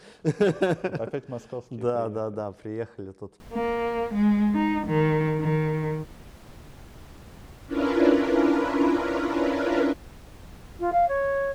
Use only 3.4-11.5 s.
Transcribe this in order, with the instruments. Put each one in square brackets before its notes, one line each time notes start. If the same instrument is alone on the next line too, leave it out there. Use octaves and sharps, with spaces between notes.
[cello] A#3
G#3
D#4
D#3
D#3
[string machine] C#4 D4 E4 F4 A#4 B4
[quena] F4
F5
C#5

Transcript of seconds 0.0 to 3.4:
Опять московские. Да, да, да, приехали тут.